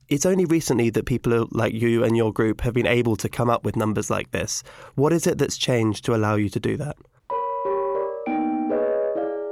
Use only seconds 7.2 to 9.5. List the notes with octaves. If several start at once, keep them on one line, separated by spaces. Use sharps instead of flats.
A#4 C#5 B5
G4 C#5 B5
A#4 D5
A#3 B3 D#4 G5 D7
G#4 B4 C#5 D#5
E4 G#4 D5 F5